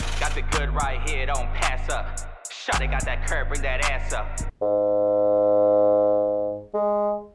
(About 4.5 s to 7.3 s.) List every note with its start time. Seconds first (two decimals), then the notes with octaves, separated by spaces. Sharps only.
4.62 G#2
6.74 G#3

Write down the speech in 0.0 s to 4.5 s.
Got the good right here, don't pass up. Shot got that curb, bring that ass up.